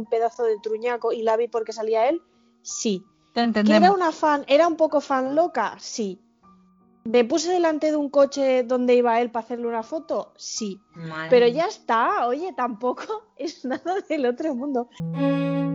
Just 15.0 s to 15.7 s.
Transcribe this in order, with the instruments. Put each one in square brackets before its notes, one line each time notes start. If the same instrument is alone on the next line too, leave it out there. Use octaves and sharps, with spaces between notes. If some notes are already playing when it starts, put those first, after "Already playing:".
Already playing: [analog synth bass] E3
[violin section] C#4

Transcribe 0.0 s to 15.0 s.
pedazo de truñaco y la vi porque salía él, sí. Te ¿Que era una fan, era un poco fan loca? Sí. ¿Me puse delante de un coche donde iba él para hacerle una foto? Sí. Pero ya está, oye, tampoco es nada del otro mundo.